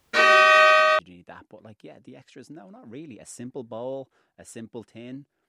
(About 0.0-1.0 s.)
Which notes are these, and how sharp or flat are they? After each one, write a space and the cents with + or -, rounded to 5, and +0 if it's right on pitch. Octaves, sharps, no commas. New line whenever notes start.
G4 -45 D#5 +0